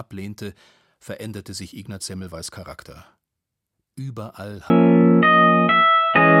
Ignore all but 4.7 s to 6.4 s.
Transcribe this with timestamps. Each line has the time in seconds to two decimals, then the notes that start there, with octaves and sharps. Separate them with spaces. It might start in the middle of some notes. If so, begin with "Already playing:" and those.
Already playing: F3 A#3 C#4 E5
5.23 D#5
5.69 E5
6.15 E3 G#3 C#4 D#5